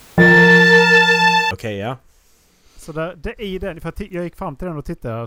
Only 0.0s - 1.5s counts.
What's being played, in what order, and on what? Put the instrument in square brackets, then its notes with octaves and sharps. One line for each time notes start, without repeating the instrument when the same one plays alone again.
[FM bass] F3 [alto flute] A#4 [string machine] A5 [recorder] A6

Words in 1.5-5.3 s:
Okej, ja. Så där, det är den. För jag gick fram till den och tittade.